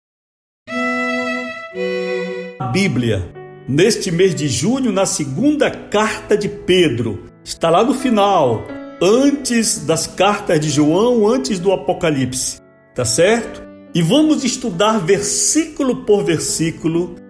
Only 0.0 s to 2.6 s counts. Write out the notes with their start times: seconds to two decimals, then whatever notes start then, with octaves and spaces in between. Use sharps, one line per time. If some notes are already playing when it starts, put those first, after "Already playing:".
0.70 B3 E5
1.74 F#3 F#4 B4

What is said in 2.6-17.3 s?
Bíblia neste mês de junho, na segunda carta de Pedro. Está lá no final, antes das cartas de João, antes do Apocalipse. Tá certo? E vamos estudar versículo por versículo